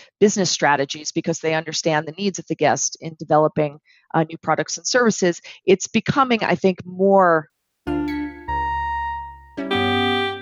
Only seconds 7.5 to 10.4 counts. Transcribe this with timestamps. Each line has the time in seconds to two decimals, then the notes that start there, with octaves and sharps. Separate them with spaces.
7.87 D2 D4 F4 F6
8.08 G#6 B6 C#7
8.48 C#2 A#5
9.57 G3 C#4 E4
9.71 G2 B3 C#4 G4 D#6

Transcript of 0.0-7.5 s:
business strategies because they understand the needs of the guest in developing uh, new products and services. It's becoming, I think, more